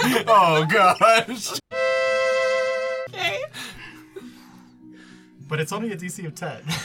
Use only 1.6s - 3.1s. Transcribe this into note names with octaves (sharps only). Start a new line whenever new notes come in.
C5 E5